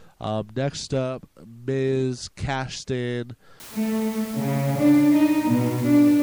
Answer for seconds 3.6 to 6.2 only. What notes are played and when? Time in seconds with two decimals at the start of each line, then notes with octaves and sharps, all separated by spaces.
3.74 A3
4.35 C#3
4.76 D4
5.15 D#4
5.47 B2
5.86 D4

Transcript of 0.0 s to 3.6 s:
Um, next up, Miz cashed in